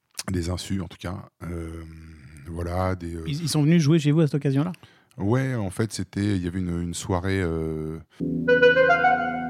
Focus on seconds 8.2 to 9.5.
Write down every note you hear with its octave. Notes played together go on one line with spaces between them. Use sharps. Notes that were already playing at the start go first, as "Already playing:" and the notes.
Already playing: E2 C#3 F#3
B4
B4
C5
F5
F#5